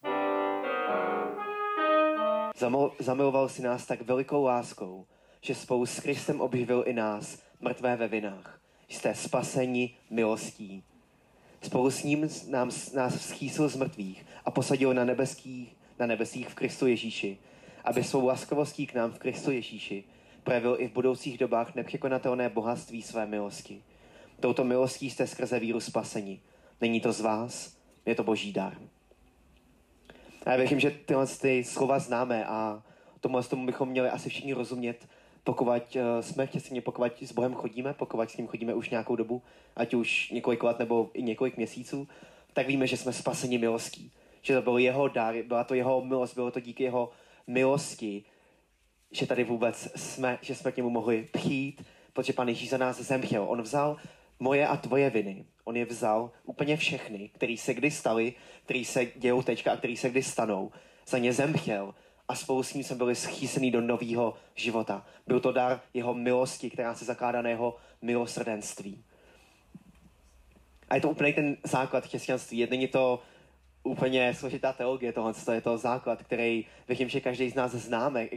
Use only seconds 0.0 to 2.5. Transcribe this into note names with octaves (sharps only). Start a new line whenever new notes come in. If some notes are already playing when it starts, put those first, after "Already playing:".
C3 G3 B3 C4 D4
B3 D#4 G#4 A#4 C5 C#5
G2 C3 D#3 F#3 G#3
G#4
D#4
A3 D#5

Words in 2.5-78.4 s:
Zamiloval si nás tak velikou láskou, že spolu s Kristem obživil i nás, mrtvé ve vinách. Jste spaseni milostí. Spolu s ním nám, nás vzchýsil z mrtvých a posadil na nebeských, na nebesích v Kristu Ježíši, aby svou laskavostí k nám v Kristu Ježíši projevil i v budoucích dobách nepřekonatelné bohatství své milosti. Touto milostí jste skrze víru spaseni. Není to z vás, je to boží dar. A já věřím, že tyhle ty slova známe a tomu, tomu bychom měli asi všichni rozumět, pokud uh, jsme chtěli, pokud s Bohem chodíme, pokud s ním chodíme už nějakou dobu, ať už několik let nebo i několik měsíců, tak víme, že jsme spaseni milostí. Že to byl jeho dar, byla to jeho milost, bylo to díky jeho milosti, že tady vůbec jsme, že jsme k němu mohli přijít, protože Pan Ježíš za nás zemřel. On vzal moje a tvoje viny. On je vzal úplně všechny, které se kdy staly, které se dějou teďka a které se kdy stanou. Za ně zemřel a spolu s ním jsme byli schýsený do nového života. Byl to dar jeho milosti, která se zakládá na jeho milosrdenství. A je to úplně ten základ křesťanství. Není to úplně složitá teologie tohle, to je to základ, který věřím, že každý z nás známe,